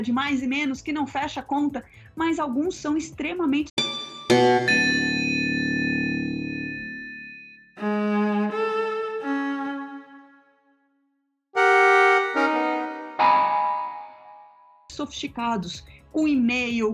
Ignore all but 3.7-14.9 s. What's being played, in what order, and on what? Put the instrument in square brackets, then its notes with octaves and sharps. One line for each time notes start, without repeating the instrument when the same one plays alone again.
[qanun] D6
B2
[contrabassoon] D1 [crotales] A6 D#7
[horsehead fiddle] G#3
A4
C#4
[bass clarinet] G4 [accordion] A#4 F#5
[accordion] C#4 A#4 [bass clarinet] D#4
[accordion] B3
[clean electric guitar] D#5 F#5 G#5 A#5 B5